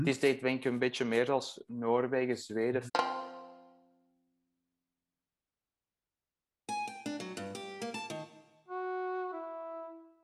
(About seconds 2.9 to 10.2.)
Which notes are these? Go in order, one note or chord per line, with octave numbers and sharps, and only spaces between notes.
F3 C4
G#5
G5
D4
F#3
G2
G4
A#3
A5
D#3
F#4
E4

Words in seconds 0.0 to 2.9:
Het is denk ik een beetje meer als Noorwegen, Zweden, Mhm.